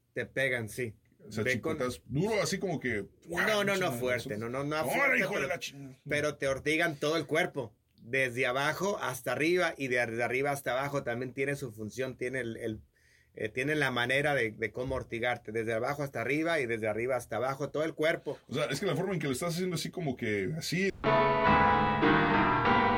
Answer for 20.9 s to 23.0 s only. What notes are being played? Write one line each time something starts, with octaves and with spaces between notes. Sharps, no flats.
C#3 A3 B3
D2 G#2 B4
A#2 D3 D#3 G3 A#3
E2 B2
G#2 A#3 B3 G4 A#4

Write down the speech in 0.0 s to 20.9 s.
Te pegan, sí. O sea, con- chicotas duro, así como que... No, no, no fuerte, no, no, no ¡Ahora, fuerte, hijo de pero, la chingada! pero te ortigan todo el cuerpo, desde abajo hasta arriba y de, de arriba hasta abajo también tiene su función, tiene el, el- eh, tiene la manera de, de cómo ortigarte, desde abajo hasta arriba y desde arriba hasta abajo, todo el cuerpo. O sea, es que la forma en que lo estás haciendo así como que así,